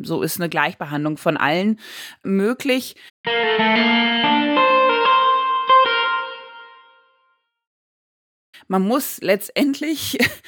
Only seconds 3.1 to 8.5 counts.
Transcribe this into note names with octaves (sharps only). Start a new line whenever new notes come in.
A#3
A3
A3
A#3
D4
C5
A#4
C5
C5
A#4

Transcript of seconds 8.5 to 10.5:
Man muss letztendlich,